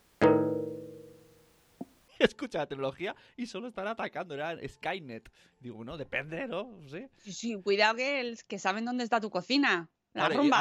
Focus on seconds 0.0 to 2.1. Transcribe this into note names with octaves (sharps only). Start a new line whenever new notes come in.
A2 D#3 D#4 A#4 B4 D5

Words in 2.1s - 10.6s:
escucha la tecnología y solo están atacando. Era Skynet. Digo, bueno, depende, ¿no? No. Sí, sí, cuidado que, el- que saben dónde está tu cocina. La Vale, rumba.